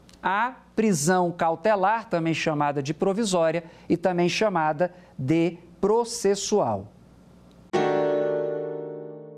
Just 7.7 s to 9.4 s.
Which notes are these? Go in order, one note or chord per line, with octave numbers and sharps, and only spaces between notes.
D#3 A3 D4 F#4 G4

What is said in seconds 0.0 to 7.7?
a prisão cautelar, também chamada de provisória e também chamada de processual.